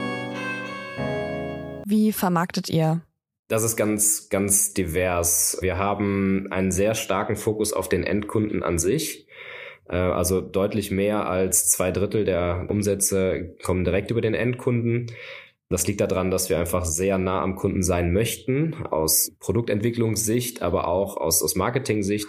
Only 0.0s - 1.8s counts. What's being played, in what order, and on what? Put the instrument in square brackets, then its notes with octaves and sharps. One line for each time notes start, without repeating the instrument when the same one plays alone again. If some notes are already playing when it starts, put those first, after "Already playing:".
Already playing: [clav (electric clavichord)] B2 G3 B3 D4 F#4 [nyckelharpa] C#5
[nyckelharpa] C5
C#5
[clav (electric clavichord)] E2 C#3 E3 G#3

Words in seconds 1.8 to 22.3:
Wie vermarktet ihr? Das ist ganz, ganz divers. Wir haben einen sehr starken Fokus auf den Endkunden an sich. Äh, also deutlich mehr als zwei Drittel der Umsätze kommen direkt über den Endkunden. Das liegt daran, dass wir einfach sehr nah am Kunden sein möchten, aus Produktentwicklungssicht, aber auch aus, aus Marketing-Sicht.